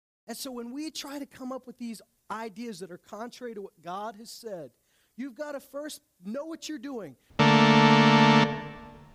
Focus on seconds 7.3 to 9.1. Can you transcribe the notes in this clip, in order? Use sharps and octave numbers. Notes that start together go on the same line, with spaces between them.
D3 A3 A#3